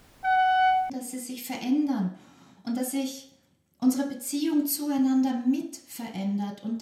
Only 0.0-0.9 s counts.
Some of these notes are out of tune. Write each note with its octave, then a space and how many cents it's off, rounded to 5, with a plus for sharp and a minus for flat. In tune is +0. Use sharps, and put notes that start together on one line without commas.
F#5 +15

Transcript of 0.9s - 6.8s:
dass sie sich verändern und dass sich unsere Beziehung zueinander mit verändert und